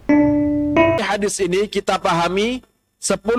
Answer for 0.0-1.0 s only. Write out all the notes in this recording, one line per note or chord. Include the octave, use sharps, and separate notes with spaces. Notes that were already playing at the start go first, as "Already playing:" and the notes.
D4
E4